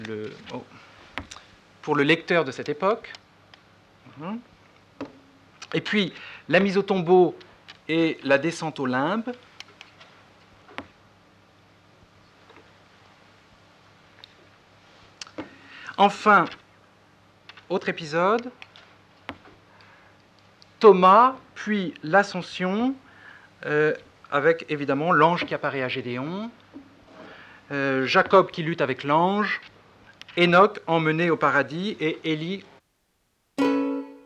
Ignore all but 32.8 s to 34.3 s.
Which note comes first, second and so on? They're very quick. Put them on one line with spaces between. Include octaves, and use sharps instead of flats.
C#4 B4 A4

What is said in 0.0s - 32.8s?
oh, pour le lecteur de cette époque. Mhm. Et puis la mise au tombeau et la descente au limbe. Enfin, autre épisode, Thomas, puis l'Ascension, euh, avec évidemment l'ange qui apparaît à Gédéon, euh, Jacob qui lutte avec l'ange, Enoch emmené au paradis et Élie